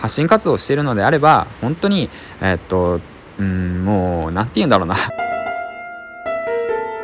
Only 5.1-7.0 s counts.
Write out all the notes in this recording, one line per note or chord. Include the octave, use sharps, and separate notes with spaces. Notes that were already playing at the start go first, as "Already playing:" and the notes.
Already playing: E5
F5
E5
F5
E5
A#4
A4